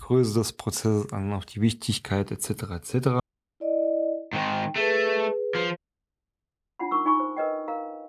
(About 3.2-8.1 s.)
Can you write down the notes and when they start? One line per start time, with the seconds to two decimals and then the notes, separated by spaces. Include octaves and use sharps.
3.60 E4 D5 D#5
4.33 G#2 D#3 G5
4.76 A3 G#4 B4
5.55 F3
6.79 D4 F4 F#5 B5
6.91 D#4 A#4 C#6 E6
7.05 D#4 G#5 B5 C#6
7.20 C5
7.37 A#4 B4 D#5 G5
7.68 A#4 F5 A#5